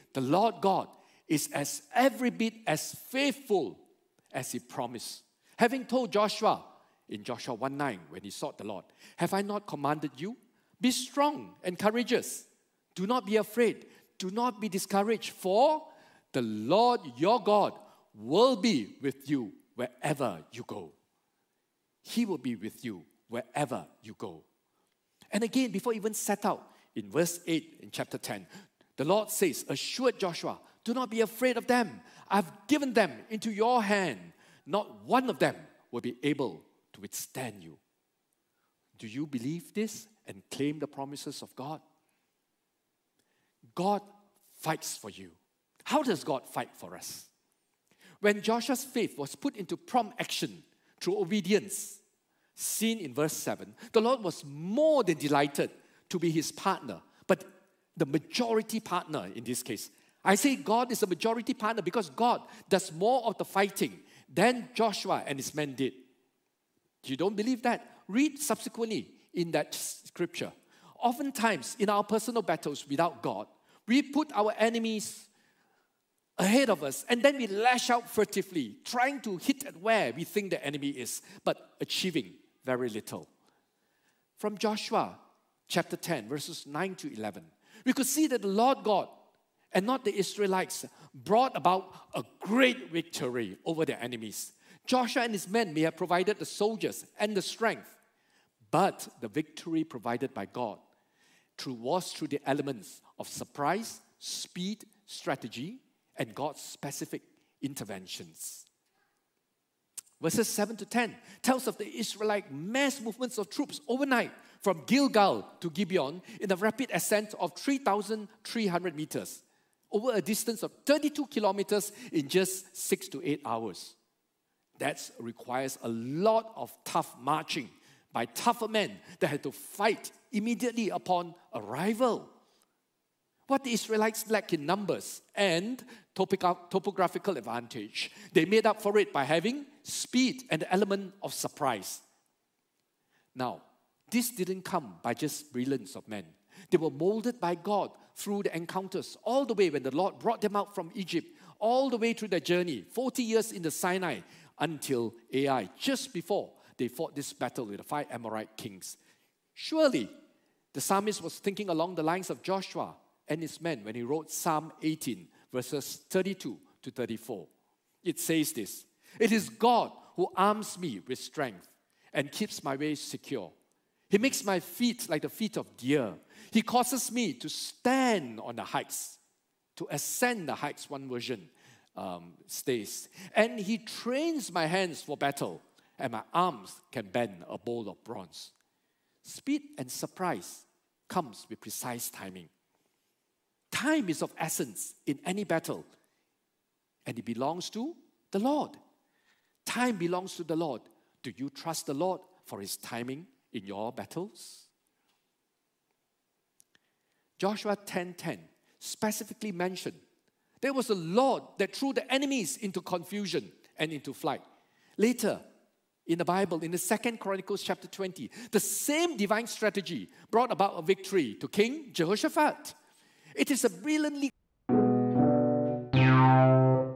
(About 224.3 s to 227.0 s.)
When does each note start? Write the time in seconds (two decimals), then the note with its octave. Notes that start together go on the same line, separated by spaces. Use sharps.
224.69 B2 G#3
225.15 B2 D3
225.93 C3 C4 E4 D#7